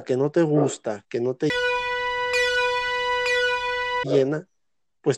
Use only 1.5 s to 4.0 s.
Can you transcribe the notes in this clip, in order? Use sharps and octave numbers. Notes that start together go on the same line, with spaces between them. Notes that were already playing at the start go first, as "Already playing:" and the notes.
Already playing: B4
B4
B4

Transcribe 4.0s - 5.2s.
llena, pues